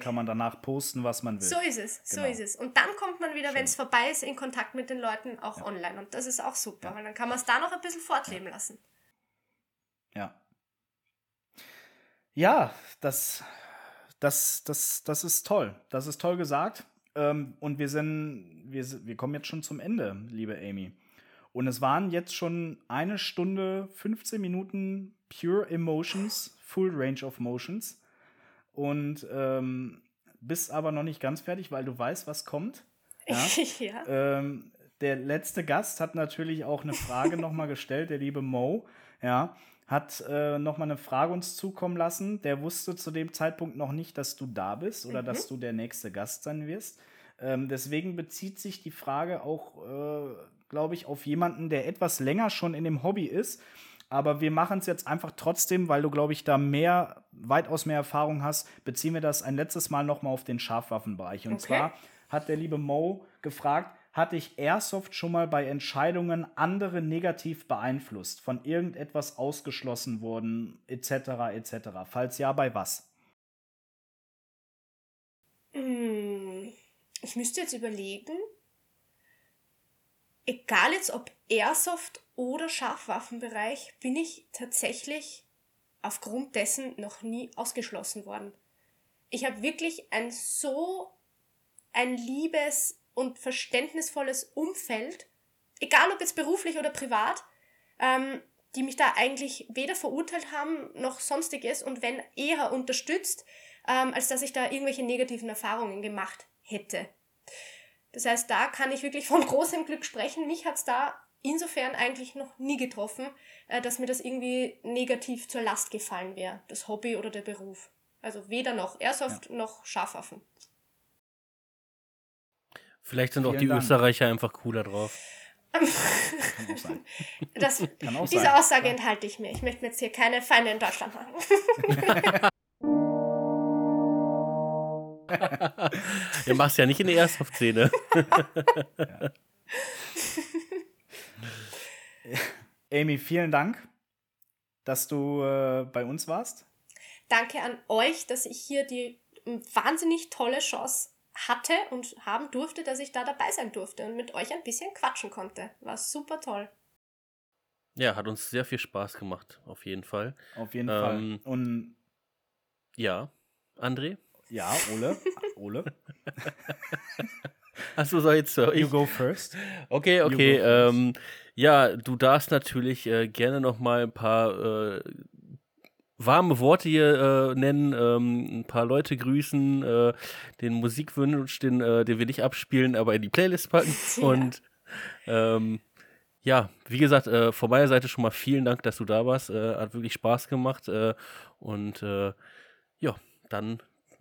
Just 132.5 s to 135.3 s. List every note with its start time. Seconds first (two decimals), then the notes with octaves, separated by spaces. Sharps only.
132.83 D#3 A#3 D4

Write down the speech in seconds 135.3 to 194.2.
Ihr machst ja nicht in der Airsoft-Szene. Amy, vielen Dank, dass du äh, bei uns warst. Danke an euch, dass ich hier die wahnsinnig tolle Chance hatte und haben durfte, dass ich da dabei sein durfte und mit euch ein bisschen quatschen konnte. War super toll. Ja, hat uns sehr viel Spaß gemacht, auf jeden Fall. Auf jeden Ähm, Fall. Und Ja, André? ja, Ole, Ole, Achso, so jetzt you ich. go first. Okay, You okay. first. Ähm, ja, du darfst natürlich äh, gerne noch mal ein paar äh, warme Worte hier äh, nennen, ähm, ein paar Leute grüßen, äh, den Musikwunsch, den, äh, den wir nicht abspielen, aber in die Playlist packen. Ja. Und ähm, ja, wie gesagt, äh, von meiner Seite schon mal vielen Dank, dass du da warst. Äh, hat wirklich Spaß gemacht. Äh, und äh, ja, dann